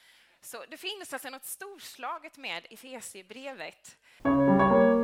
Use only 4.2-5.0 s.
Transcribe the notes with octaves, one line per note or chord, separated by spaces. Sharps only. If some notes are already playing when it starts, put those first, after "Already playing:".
C#3 C#5
G3
C#5
A#3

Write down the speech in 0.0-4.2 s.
Så det finns alltså något storslaget med Efesierbrevet.